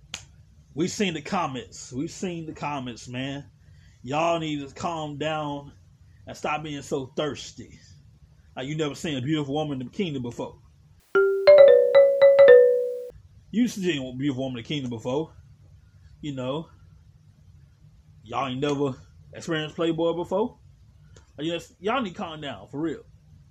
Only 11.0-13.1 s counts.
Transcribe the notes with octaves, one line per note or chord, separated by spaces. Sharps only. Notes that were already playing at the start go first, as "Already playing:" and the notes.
G4
D5
C#5
B4
C#5
C#5
C#5
B4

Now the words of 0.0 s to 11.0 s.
We've seen the comments. We've seen the comments, man. Y'all need to calm down and stop being so thirsty. Like you never seen a beautiful woman in the kingdom before.